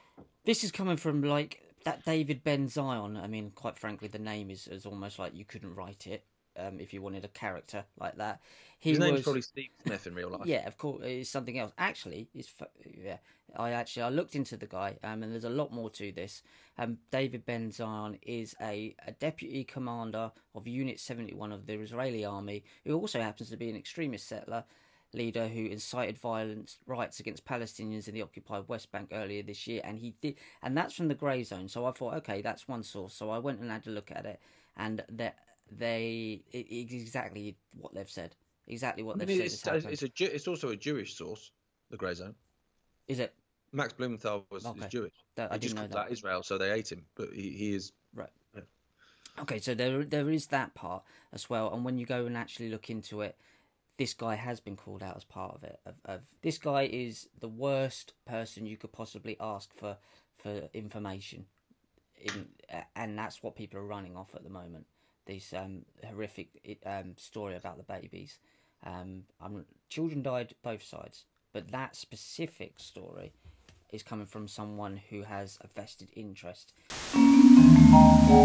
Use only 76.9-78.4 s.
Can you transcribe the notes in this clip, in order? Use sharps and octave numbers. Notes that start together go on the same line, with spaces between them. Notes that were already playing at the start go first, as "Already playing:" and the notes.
A#3 C#4
B3 D4
D#2 D#3 E3 C4
A3
D#5 G5 A#5
A#3 G#4 D5 F#5 G5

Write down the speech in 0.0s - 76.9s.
this is coming from like that David Ben Zion. I mean, quite frankly, the name is, is almost like you couldn't write it. Um, if you wanted a character like that, he his name's was... probably Steve Smith in real life. yeah, of course, it's something else. Actually, it's yeah. I actually I looked into the guy, um, and there's a lot more to this. Um, David Ben Zion is a, a deputy commander of Unit 71 of the Israeli army, who also happens to be an extremist settler leader who incited violent rights against Palestinians in the occupied West Bank earlier this year, and he did, and that's from the Grayzone. So I thought, okay, that's one source. So I went and had a look at it, and that they it, it's exactly what they've said, exactly what they've I mean, said. It's, it's, a it's also a Jewish source, the grey zone. Is it? Max Blumenthal was okay. is Jewish. That, I didn't know that. that. Israel, so they ate him, but he, he is right. Yeah. Okay, so there there is that part as well, and when you go and actually look into it, this guy has been called out as part of it. Of, of this guy is the worst person you could possibly ask for for information, in, and that's what people are running off at the moment. This um, horrific um, story about the babies. Um, children died both sides, but that specific story is coming from someone who has a vested interest